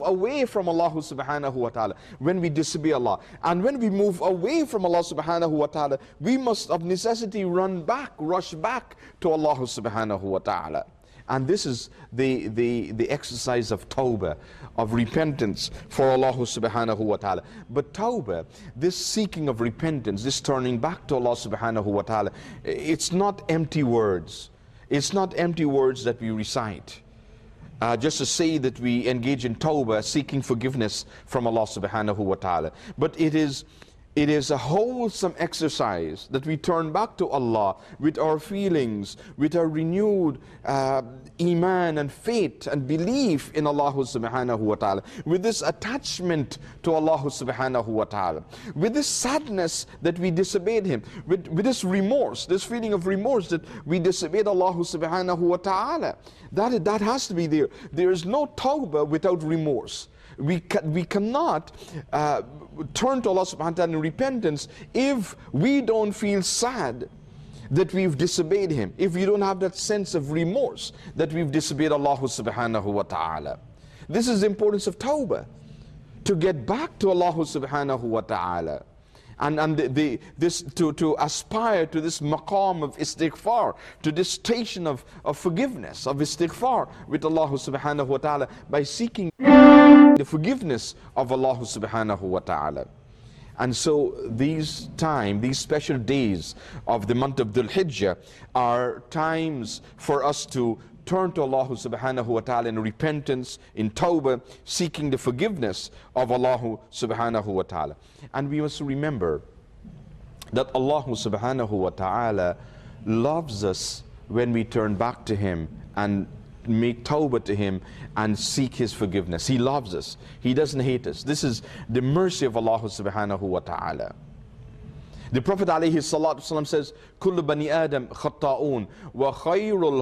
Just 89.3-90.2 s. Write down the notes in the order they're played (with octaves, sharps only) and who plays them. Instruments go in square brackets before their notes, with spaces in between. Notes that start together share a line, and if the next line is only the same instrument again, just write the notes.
[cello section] C4 D4